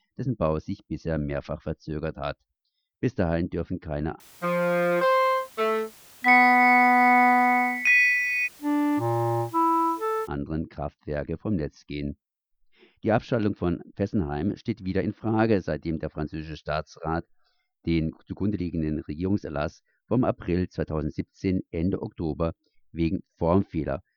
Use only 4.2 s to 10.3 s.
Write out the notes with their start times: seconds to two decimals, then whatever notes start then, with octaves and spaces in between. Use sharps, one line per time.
4.42 F3
5.02 C5
5.58 A3
6.24 B3 B6 C#7
7.85 B6 D#7
8.62 D4
9.00 A#2
9.53 E4
9.99 A4